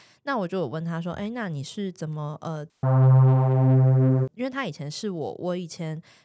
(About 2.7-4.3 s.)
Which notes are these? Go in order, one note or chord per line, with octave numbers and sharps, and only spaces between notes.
C3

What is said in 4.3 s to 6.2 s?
因为他以前是我，我以前。